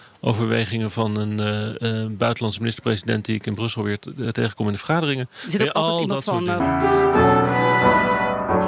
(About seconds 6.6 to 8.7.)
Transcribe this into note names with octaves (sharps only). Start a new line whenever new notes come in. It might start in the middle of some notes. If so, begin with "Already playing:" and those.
Already playing: E2 C#3 E3 B3 E4
G4
E1 E2 B2 F#3 C#4 A4
B4
B1 A2 G3 B3 E4
A2 F#3 A3 D4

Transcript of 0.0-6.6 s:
overwegingen van een eh, eh, buitenlandse minister-president... die ik in Brussel weer te- tegenkom in de vergaderingen. Er zit ook altijd al iemand van.